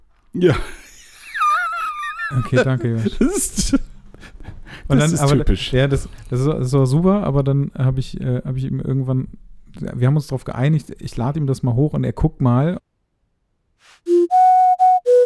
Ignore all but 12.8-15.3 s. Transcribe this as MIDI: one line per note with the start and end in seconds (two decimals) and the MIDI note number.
14.08 14.24 65
14.31 14.73 78
14.79 14.97 78
15.06 15.23 71